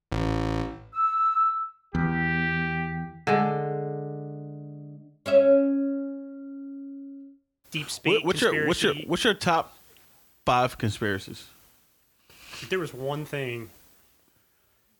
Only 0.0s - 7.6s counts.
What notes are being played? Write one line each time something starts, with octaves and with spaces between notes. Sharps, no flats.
A1
E6
E2 G4
D3 G#3
C#4 C#5 E5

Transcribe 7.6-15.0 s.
deep space What- what's your what's your what's your top five conspiracies? if there was one thing